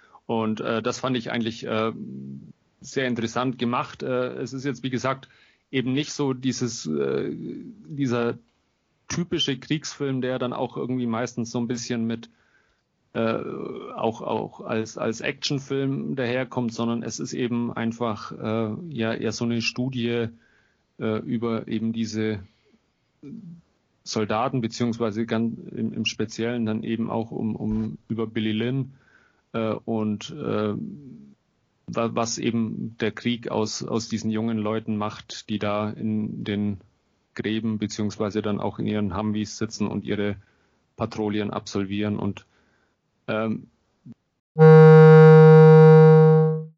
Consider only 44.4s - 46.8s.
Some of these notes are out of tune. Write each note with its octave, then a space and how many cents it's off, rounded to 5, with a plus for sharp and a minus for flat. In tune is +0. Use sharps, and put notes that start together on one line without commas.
D#3 +20